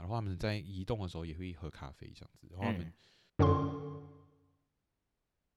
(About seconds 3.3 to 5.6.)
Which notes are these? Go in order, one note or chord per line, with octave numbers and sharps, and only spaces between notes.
F#2 D3 C#4 C6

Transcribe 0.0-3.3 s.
然后他们在移动的时候也会喝咖啡这样子。然后他们，